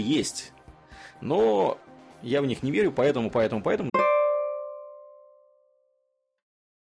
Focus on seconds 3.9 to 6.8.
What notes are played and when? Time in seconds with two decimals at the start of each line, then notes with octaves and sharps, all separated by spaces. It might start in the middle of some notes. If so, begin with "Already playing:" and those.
3.94 C5 D5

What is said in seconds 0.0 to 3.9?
есть. Но я в них не верю, поэтому, поэтому, поэтому.